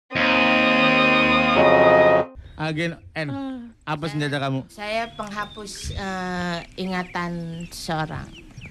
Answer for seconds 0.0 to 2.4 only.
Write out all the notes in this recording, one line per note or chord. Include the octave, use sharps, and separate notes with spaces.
D#2 C4 D#6
F2 C#3 F#3 D#5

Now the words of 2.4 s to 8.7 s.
Agen N. Apa senjata kamu? Saya penghapus eh, ingatan seorang.